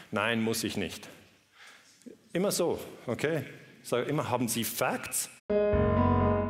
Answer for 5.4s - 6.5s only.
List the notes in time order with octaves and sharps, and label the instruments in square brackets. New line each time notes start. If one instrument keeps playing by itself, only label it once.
[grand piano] G#3
F#1
B3
G#3